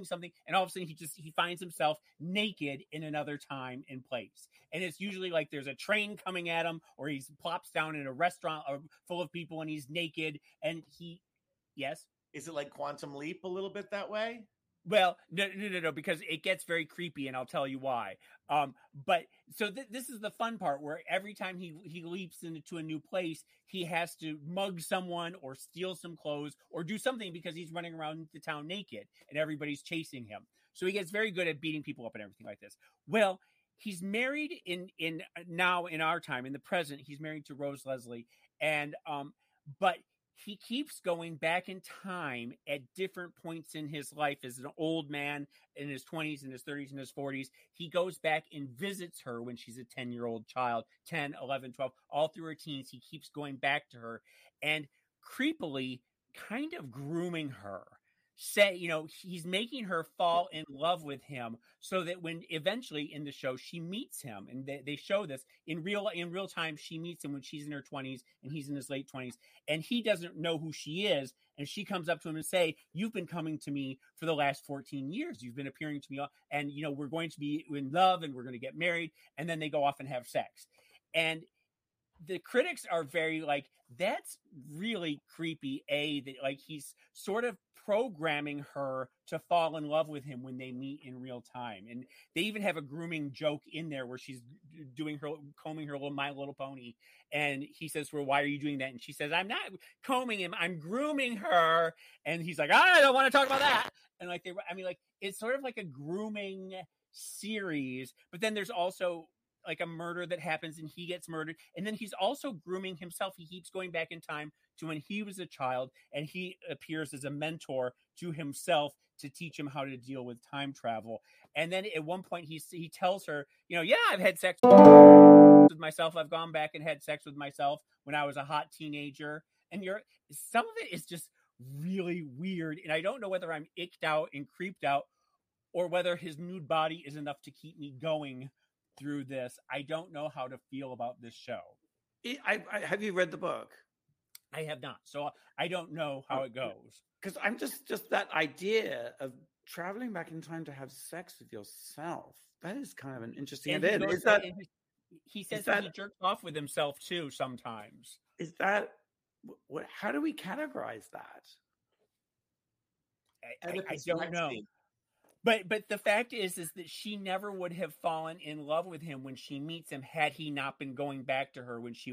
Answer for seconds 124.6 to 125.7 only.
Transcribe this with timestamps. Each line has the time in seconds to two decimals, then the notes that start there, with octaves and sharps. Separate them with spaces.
124.63 B3
124.70 G3
124.78 D4
124.85 D3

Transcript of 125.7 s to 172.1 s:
with myself. I've gone back and had sex with myself when I was a hot teenager. And you're some of it is just really weird and I don't know whether I'm icked out and creeped out or whether his nude body is enough to keep me going through this. I don't know how to feel about this show. I, I, have you read the book? I have not, so I don't know how oh, it goes. Because I'm just just that idea of traveling back in time to have sex with yourself. That is kind of an interesting And idea. he, Is goes- that he- he says that- that he jerks off with himself too sometimes. is that what? How do we categorize that? I, I, I don't Rex know. But but the fact is is that she never would have fallen in love with him when she meets him had he not been going back to her when she